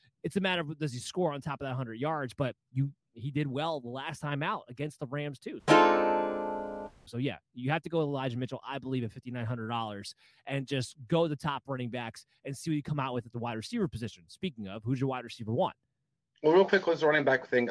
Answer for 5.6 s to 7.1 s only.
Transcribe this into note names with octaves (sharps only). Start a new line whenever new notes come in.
G#3 C4 D4 D#4 F4 A4